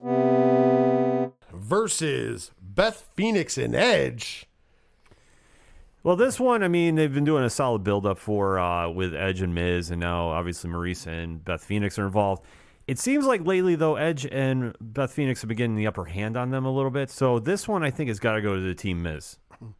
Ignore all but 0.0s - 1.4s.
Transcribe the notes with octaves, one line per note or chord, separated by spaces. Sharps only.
C3 B3